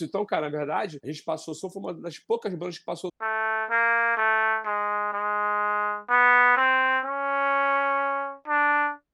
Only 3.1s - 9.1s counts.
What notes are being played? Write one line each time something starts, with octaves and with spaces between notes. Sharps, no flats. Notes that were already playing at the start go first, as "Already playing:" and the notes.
A3
A#3
A3
G#3
G#3
B3
C4
C#4
D4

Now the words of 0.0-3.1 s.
Então, cara, na verdade, a gente passou som, foi uma das poucas bandas que passou